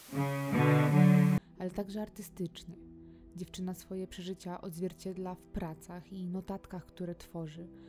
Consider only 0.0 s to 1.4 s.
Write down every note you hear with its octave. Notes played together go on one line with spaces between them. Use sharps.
C#3
B2 D3
D3 F#3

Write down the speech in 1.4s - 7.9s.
ale także artystycznie Dziewczyna swoje przeżycia odzwierciedla w pracach i notatkach, które tworzy,